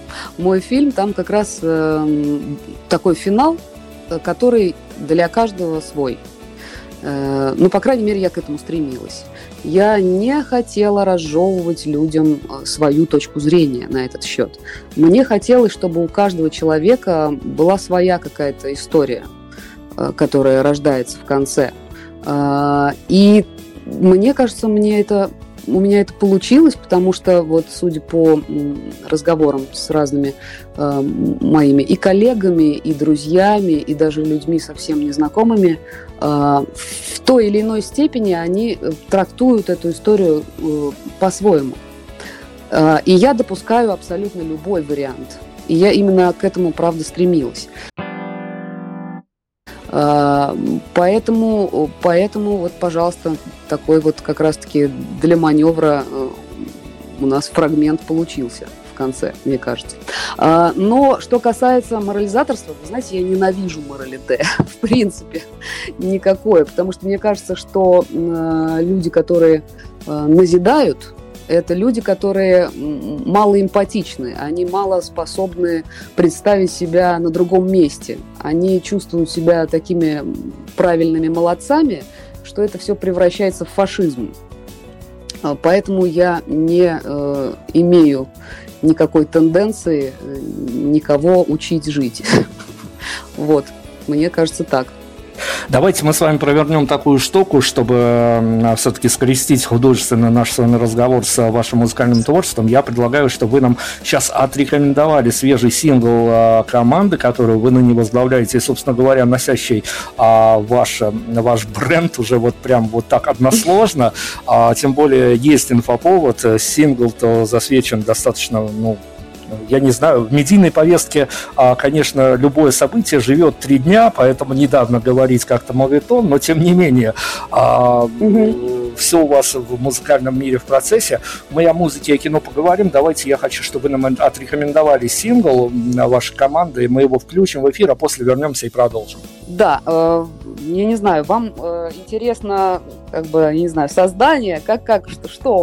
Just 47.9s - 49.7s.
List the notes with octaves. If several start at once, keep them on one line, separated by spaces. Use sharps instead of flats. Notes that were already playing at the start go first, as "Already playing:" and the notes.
F3 G3 B3 D4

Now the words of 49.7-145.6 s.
Э, поэтому, поэтому вот, пожалуйста, такой вот как раз-таки для маневра э, у нас фрагмент получился в конце, мне кажется. А, но что касается морализаторства, вы знаете, я ненавижу моралите, в принципе, никакое, потому что мне кажется, что люди, которые а, назидают, это люди, которые мало эмпатичны, они мало способны представить себя на другом месте. Они чувствуют себя такими правильными молодцами, что это все превращается в фашизм. Поэтому я не э, имею никакой тенденции э, никого учить жить. Вот, мне кажется так. Давайте мы с вами провернем такую штуку, чтобы все-таки скрестить художественно наш с вами разговор с вашим музыкальным творчеством. Я предлагаю, чтобы вы нам сейчас отрекомендовали свежий сингл а, команды, которую вы ныне возглавляете, и, собственно говоря, носящий а, ваш, ваш бренд уже вот прям вот так односложно. А, тем более есть инфоповод, сингл-то засвечен достаточно, ну, я не знаю, в медийной повестке, а, конечно, любое событие живет три дня, поэтому недавно говорить как-то мовитон, но тем не менее, угу. все у вас в музыкальном мире в процессе. Мы о музыке и кино поговорим. Давайте я хочу, чтобы вы нам отрекомендовали сингл вашей команды, и мы его включим в эфир, а после вернемся и продолжим. Да, э, я не знаю, вам э, интересно, как бы, не знаю, создание, как, как, что, что